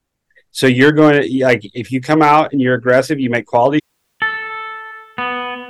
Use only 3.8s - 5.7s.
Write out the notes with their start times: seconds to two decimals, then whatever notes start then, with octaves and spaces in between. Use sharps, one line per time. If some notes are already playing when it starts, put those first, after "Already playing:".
4.22 A4
5.18 B3